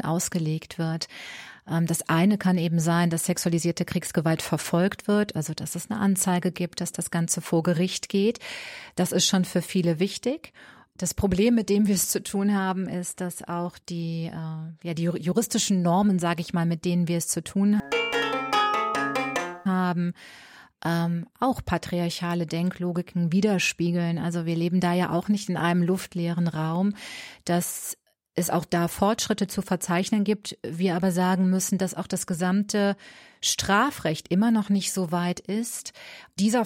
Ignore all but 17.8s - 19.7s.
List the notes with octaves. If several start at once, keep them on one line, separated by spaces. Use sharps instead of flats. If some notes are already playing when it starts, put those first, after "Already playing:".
Already playing: C#3
A3 A#4
C#3 A#4
A4
C4
F#3 G#4
A3
C#3
C4
F3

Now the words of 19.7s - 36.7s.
haben, ähm, auch patriarchale Denklogiken widerspiegeln. Also wir leben da ja auch nicht in einem luftleeren Raum, dass es auch da Fortschritte zu verzeichnen gibt, wir aber sagen müssen, dass auch das gesamte Strafrecht immer noch nicht so weit ist, dieser